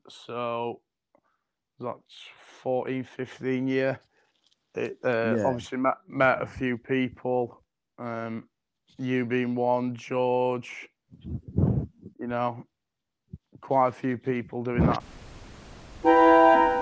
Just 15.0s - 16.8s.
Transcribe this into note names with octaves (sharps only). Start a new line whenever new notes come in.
E4 B4 G5 A#5